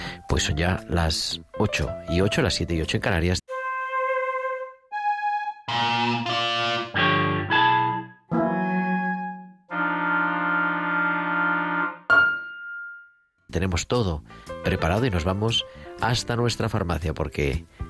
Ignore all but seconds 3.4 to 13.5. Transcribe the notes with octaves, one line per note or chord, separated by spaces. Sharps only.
C5
G#5
A#2
F4 D5
G2 D3 F3 G4 C#5
B1 E4 G#4 A5
E3 F#3 A#3 E4 G#5
F3 D4 D#4 F4
F6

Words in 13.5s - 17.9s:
Tenemos todo preparado y nos vamos hasta nuestra farmacia porque